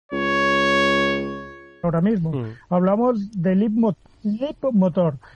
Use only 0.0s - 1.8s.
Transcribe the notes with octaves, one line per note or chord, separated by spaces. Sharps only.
C#2 C#5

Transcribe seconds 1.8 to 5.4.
ahora mismo. Mm. Hablamos de Leap Motor.